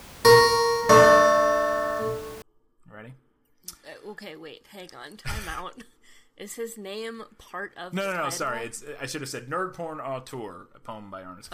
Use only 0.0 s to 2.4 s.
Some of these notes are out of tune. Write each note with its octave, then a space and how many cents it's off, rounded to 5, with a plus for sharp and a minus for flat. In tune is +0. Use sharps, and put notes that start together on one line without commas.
A#4 +0 C#6 +0
A3 +0 D4 +25